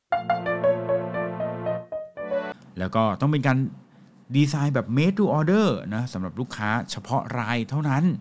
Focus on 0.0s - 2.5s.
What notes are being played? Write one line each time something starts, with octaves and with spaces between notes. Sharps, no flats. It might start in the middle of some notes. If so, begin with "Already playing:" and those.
A#2 F3 A3 F5
F5
D5
C#5
C#5
D5
D#5
D#5
D#5
F#3 A3 D4 F#4 B4 D5
C#5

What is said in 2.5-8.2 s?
แล้วก็ต้องเป็นการ ดีไซน์แบบ made to order นะสำหรับลูกค้าเฉพาะรายเท่านั้น